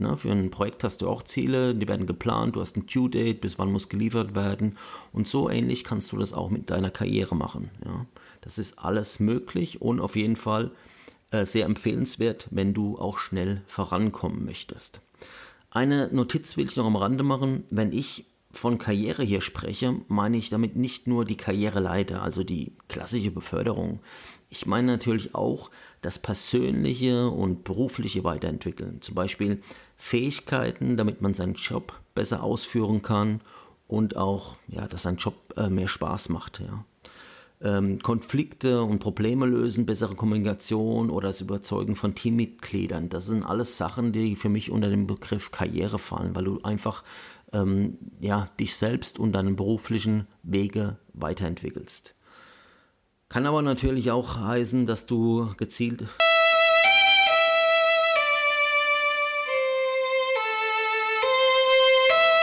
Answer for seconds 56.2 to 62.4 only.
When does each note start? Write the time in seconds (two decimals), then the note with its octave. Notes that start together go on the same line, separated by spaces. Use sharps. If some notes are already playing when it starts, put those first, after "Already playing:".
Already playing: E5
56.84 G5
57.28 E5
58.16 D5
59.47 C5
60.35 A4
61.22 C5
61.66 C5
62.10 E5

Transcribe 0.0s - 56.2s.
Ne? Für ein Projekt hast du auch Ziele, die werden geplant, du hast ein Due Date, bis wann muss geliefert werden und so ähnlich kannst du das auch mit deiner Karriere machen. Ja? Das ist alles möglich und auf jeden Fall sehr empfehlenswert, wenn du auch schnell vorankommen möchtest. Eine Notiz will ich noch am Rande machen. Wenn ich von Karriere hier spreche, meine ich damit nicht nur die Karriereleiter, also die klassische Beförderung. Ich meine natürlich auch das persönliche und berufliche Weiterentwickeln. Zum Beispiel Fähigkeiten, damit man seinen Job besser ausführen kann und auch, ja, dass sein Job äh, mehr Spaß macht. Ja ähm, Konflikte und Probleme lösen, bessere Kommunikation oder das Überzeugen von Teammitgliedern. Das sind alles Sachen, die für mich unter den Begriff Karriere fallen, weil du einfach ähm, ja, dich selbst und deinen beruflichen Wege weiterentwickelst. Kann aber natürlich auch heißen, dass du gezielt,